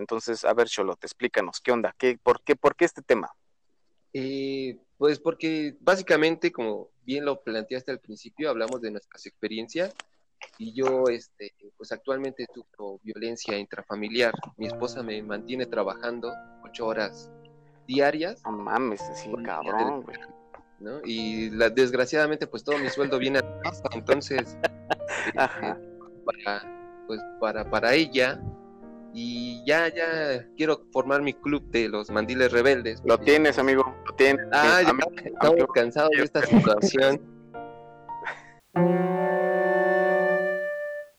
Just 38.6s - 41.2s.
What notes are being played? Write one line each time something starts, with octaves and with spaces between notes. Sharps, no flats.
F3 F#3
D5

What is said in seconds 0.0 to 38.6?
Entonces, a ver, Cholot, explícanos, ¿qué onda? ¿Qué, por, qué, ¿Por qué este tema? Eh, pues porque básicamente, como bien lo planteaste al principio, hablamos de nuestras experiencias y yo, este, pues actualmente sufro violencia intrafamiliar. Mi esposa me mantiene trabajando ocho horas diarias, No mames, sí, cabrón, güey. ¿no? Y la- desgraciadamente, pues todo mi sueldo viene a la casa, entonces, Ajá. para, pues para, para ella. Y ya, ya quiero formar mi club de los mandiles rebeldes. Lo tienes, amigo, lo tienes. Ah, ya, Amigo, estamos cansados de esta situación.